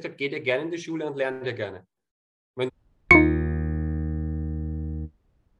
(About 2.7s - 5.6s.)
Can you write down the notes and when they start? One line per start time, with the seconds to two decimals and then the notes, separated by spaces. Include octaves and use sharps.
3.11 D#2 D#4 F4 C#7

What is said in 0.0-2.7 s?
gesagt, geh dir gerne in die Schule und lerne dir gerne. Wenn